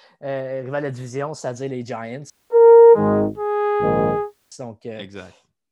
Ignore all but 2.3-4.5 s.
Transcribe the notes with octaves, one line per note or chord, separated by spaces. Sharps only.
A#4
G#1 G#2 D#3 G#3
G#4
A#1 G#2 D#3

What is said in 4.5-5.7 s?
Donc, exact.